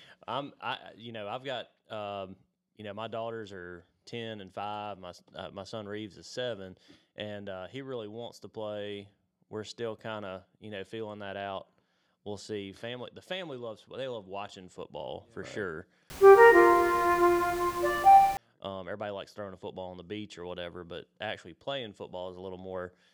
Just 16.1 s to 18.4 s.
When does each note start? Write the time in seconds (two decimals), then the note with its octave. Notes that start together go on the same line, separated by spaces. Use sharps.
16.20 G4
16.36 A#4
16.52 F4
17.83 D5
18.05 G5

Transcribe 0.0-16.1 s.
I'm. I. You know. I've got. Um. You know. My daughters are ten and five. My uh, my son Reeves is seven, and uh, he really wants to play we're still kind of you know feeling that out. We'll see. Family, the family loves they love watching football for sure.